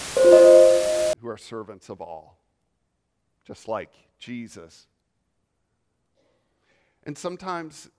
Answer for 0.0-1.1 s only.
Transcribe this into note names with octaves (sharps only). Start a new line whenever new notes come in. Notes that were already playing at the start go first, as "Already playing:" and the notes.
C5
F4
D#5